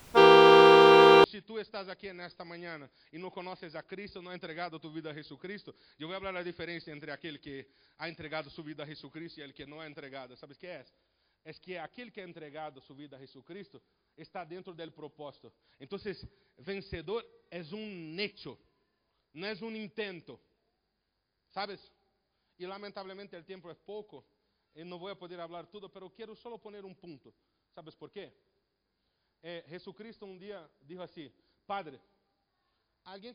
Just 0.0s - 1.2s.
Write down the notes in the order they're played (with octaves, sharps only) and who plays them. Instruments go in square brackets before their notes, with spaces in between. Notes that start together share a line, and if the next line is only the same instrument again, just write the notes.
[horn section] E3 A#3 G4